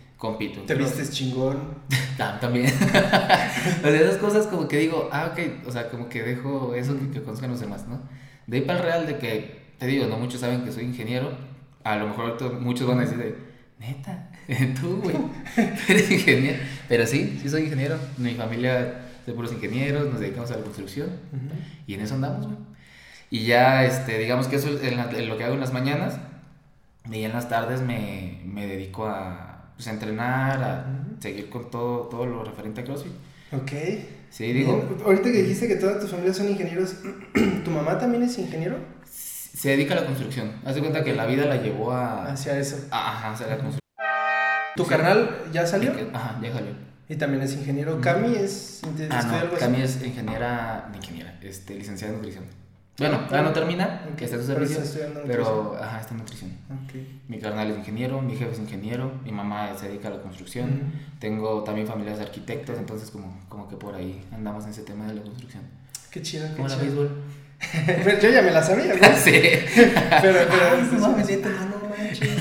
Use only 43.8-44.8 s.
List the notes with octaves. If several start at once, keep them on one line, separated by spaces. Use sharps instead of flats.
A3 D#5 G5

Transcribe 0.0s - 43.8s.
compito en Te CrossFit. vistes chingón. Tam- También. o sea, esas cosas como que digo, ah, ok, o sea, como que dejo eso que, que conozcan los demás, ¿no? De ahí para el real de que, te digo, no muchos saben que soy ingeniero, a lo mejor ahorita muchos van a decir de, neta, tú, güey, eres ingeniero. Pero sí, sí soy ingeniero, mi familia de puros ingenieros, nos dedicamos a la construcción y en eso andamos, güey. Y ya, este, digamos que eso es lo que hago en las mañanas. Y en las tardes me, me dedico a, pues, a entrenar, a seguir con todo, todo lo referente a CrossFit. Ok. Sí, digo. Ahorita que dijiste que todas tus familias son ingenieros, ¿tu mamá también es ingeniero? Se dedica a la construcción. Haz de cuenta que la vida la llevó a. Hacia eso. Ajá, hacia la construcción.